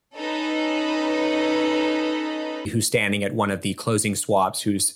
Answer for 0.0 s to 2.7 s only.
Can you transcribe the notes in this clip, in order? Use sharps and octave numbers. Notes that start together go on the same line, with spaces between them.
C#4 D#4 A4 B4